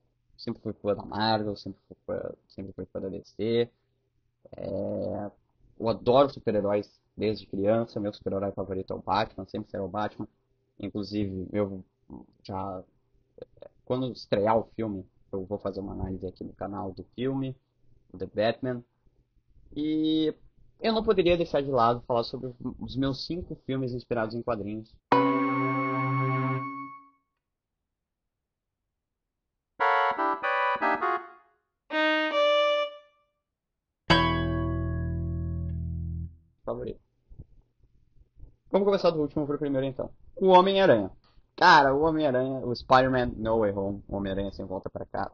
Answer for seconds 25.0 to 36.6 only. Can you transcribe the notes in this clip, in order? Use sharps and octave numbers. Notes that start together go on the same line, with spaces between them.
C3 C#4 B4 C#6
A4 A#4 C#5 F5 F#5 B5
D4 E4 G4
B4 C#5 D5 G5 B5 D#6
A#3 D4 D#4 G4 E5 G#5
F4 F#4 G#4
D#4
D5
E1 E3 C#5 B5 G6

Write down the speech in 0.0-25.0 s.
Sempre fui fã da Marvel, sempre fui fã, sempre fui fã da DC. É... Eu adoro super-heróis desde criança. Meu super-herói favorito é o Batman, sempre será o Batman. Inclusive, eu já. Quando estrear o filme, eu vou fazer uma análise aqui no canal do filme, The Batman. E eu não poderia deixar de lado falar sobre os meus cinco filmes inspirados em quadrinhos